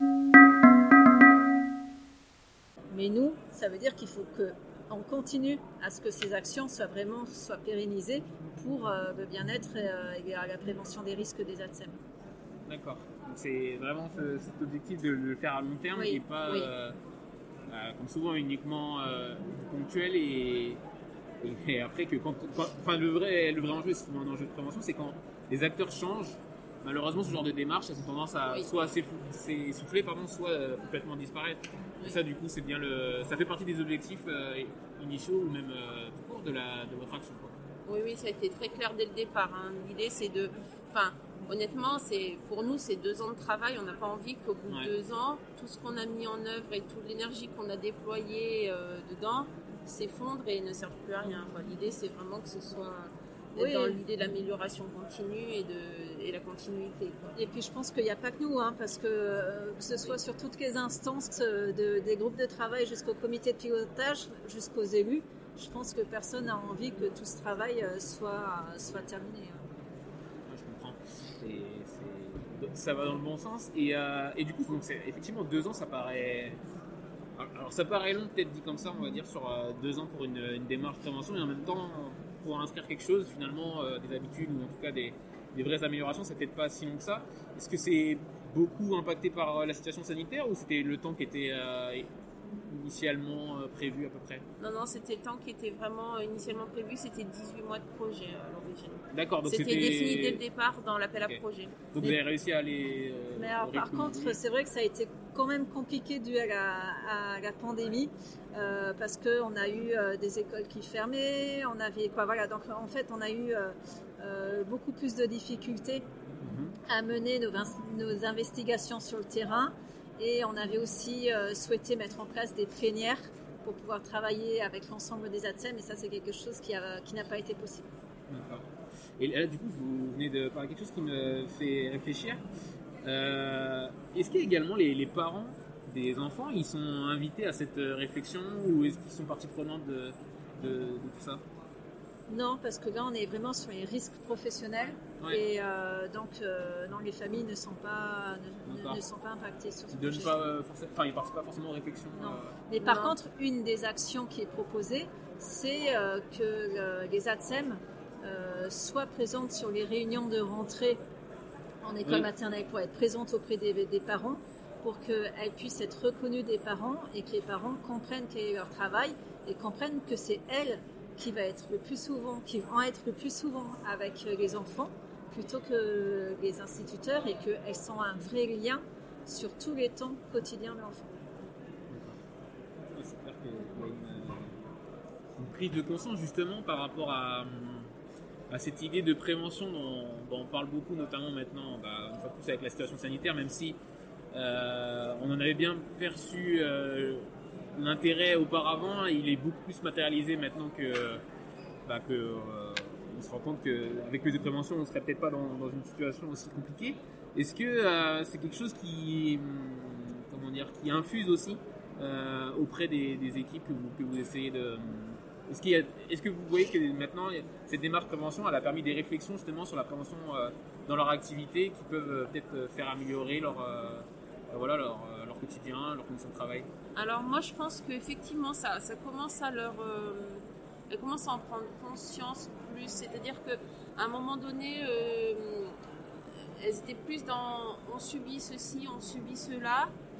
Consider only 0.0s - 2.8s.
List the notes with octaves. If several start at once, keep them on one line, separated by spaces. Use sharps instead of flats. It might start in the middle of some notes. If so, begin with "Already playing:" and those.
Already playing: C#4
C#4
B3
C#4
B3
C#4